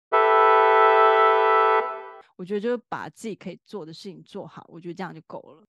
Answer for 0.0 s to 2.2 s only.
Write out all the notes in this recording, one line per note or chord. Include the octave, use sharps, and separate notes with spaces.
G4 A4 B4 E5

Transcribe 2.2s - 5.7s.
我觉得就把自己可以做的事情做好，我觉得这样就够了。